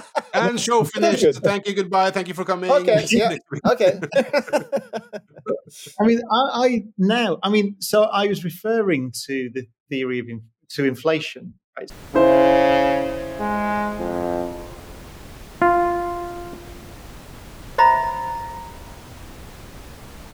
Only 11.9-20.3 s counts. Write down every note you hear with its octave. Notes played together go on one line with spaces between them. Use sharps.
C#3 E4 C5
G#3
F2
F4
C5 D#5 E5 A#5 B5